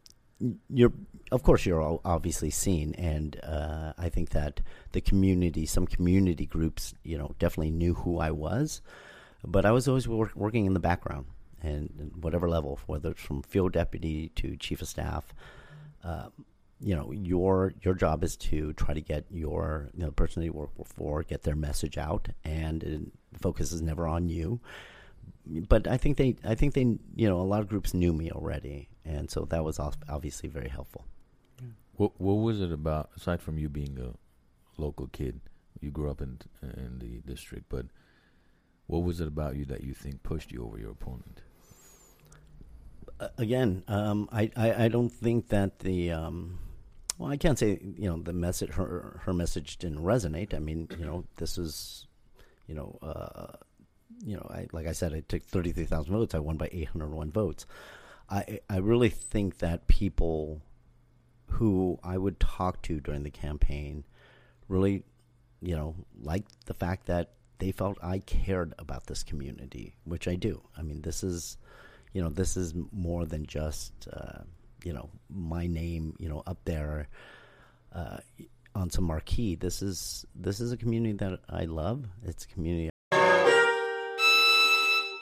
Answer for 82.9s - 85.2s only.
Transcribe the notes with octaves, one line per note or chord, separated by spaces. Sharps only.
G2 F3
G4 A#4
E6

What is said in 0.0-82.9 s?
you're of course you're obviously seen, and uh, I think that the community, some community groups, you know, definitely knew who I was, but I was always work, working in the background and, whatever level, whether it's from field deputy to chief of staff. Uh, you know your your job is to try to get your you know the person that you work for get their message out. And uh, the focus is never on you but i think they i think they you know a lot of groups knew me already and so that was obviously very helpful What what was it about aside from you being a local kid? You grew up in in the district, but what was it about you that you think pushed you over your opponent? uh, again um, I, I i don't think that the um, well i can't say you know the message her her message didn't resonate i mean you know this is you know uh, you know i like i said i took 33000 votes. I won by 801 votes. I i really think that people who i would talk to during the campaign really you know liked the fact that they felt i cared about this community which i do. I mean this is you know this is more than just uh, you know my name you know up there. Uh, on some marquee this is this is a community that I love it's a community